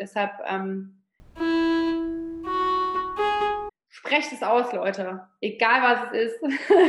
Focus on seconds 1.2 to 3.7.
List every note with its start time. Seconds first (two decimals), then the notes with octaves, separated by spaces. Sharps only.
1.38 E4
2.46 F#4
3.18 G#4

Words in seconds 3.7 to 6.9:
sprecht es aus, Leute. Egal was es ist.